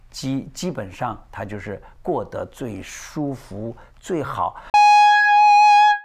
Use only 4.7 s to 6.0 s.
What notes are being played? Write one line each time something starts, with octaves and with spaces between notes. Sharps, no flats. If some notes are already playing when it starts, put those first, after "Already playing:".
G#5